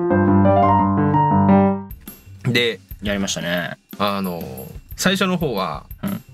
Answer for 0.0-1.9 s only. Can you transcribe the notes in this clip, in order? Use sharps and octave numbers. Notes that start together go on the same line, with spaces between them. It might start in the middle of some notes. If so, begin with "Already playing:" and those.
Already playing: F3
G2 C5
G2
G3 D5
F5
G2 C6
A#5
G2 C6
D3
D3 A#5
G2
G3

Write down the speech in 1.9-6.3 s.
でやりましたね。あの最初の方はうん。